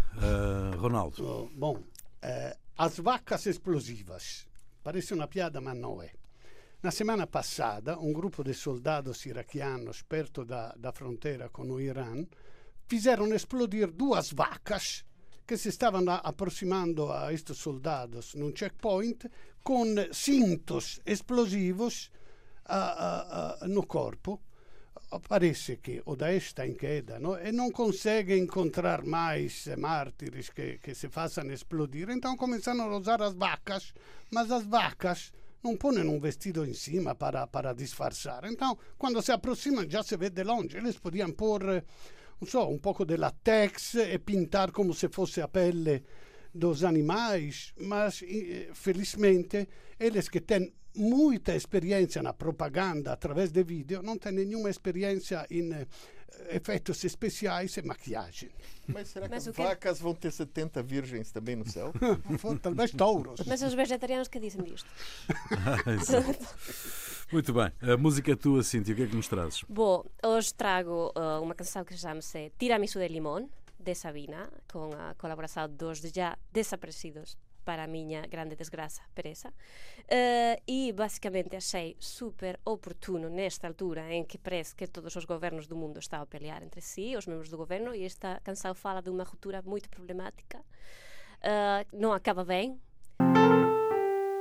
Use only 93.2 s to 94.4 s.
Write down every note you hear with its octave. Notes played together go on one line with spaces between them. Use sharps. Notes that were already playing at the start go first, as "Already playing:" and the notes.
Already playing: C3 F3 C4
A4
A#4
A4
A4
G4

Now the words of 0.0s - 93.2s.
Uh, Ronaldo. Bom, uh, as vacas explosivas. Parece uma piada, mas não é. Na semana passada, um grupo de soldados iraquianos perto da, da fronteira com o Irã fizeram explodir duas vacas que se estavam aproximando a estes soldados num checkpoint com cintos explosivos no corpo. Parece que o Daesh está em queda no? e não consegue encontrar mais mártires que, que se façam explodir. Então começaram a usar as vacas, mas as vacas não põem um vestido em cima para, para disfarçar. Então, quando se aproximam, já se vê de longe. Eles podiam pôr non so, un poco de latex e pintar come se fosse a pelle dos animais, mas eh, felizmente eles que têm muita experiência na propaganda através de vídeo não têm nenhuma experiência em eh, efeitos especiais e maquiagem. Mas será que Mas as o que- vacas vão ter 70 virgens também no céu? Talvez touros. Mas os vegetarianos que dizem disto? Muito bem. A música é tua, Cintia. O que é que nos trazes? Bom, hoje trago uh, uma canção que chama-se Tiramisu de Limón, de Sabina, com a colaboração dos já desaparecidos para a minha grande desgraça, Pereza. Uh, e basicamente achei super oportuno nesta altura em que parece que todos os governos do mundo estão a pelear entre si, os membros do governo, e esta canção fala de uma ruptura muito problemática. Uh, não acaba bem,